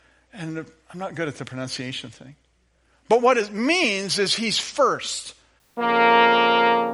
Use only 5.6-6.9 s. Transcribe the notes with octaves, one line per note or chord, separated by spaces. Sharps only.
F2 C#3 F3 A#3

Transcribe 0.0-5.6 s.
and I'm not good at the pronunciation thing. But what it means is he's first.